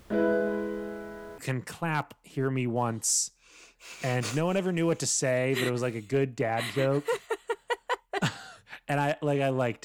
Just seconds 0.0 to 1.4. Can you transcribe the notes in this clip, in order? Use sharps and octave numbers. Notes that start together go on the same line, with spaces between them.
G#3 E4 B4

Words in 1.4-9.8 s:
can clap, hear me once," and no one ever knew what to say, but it was like a good dad joke, and I like I liked